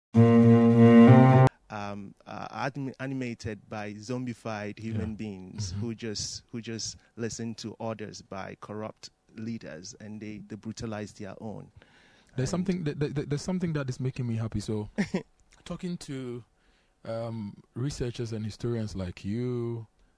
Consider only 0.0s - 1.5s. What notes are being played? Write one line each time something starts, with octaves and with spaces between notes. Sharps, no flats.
A#2
A#2
A#2
C3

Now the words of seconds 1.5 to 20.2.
um, are animated by zombified human yeah. beings mm-hmm. who just who just listen to orders by corrupt leaders and they, they brutalize their own. There's and something that, there's something that is making me happy. So, talking to um, researchers and historians like you,